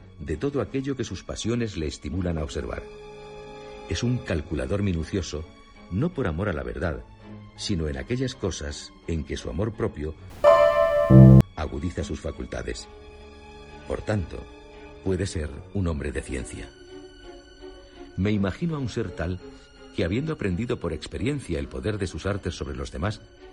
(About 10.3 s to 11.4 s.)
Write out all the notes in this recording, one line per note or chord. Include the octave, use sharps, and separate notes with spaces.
D5 E5 C6
C2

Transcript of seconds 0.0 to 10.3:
de todo aquello que sus pasiones le estimulan a observar. Es un calculador minucioso, no por amor a la verdad, sino en aquellas cosas en que su amor propio